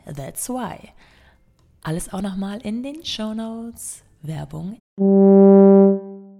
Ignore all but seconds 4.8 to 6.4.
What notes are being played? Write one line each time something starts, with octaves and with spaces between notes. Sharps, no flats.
G3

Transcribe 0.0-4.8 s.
that's why. Alles auch nochmal in den Show Notes. Werbung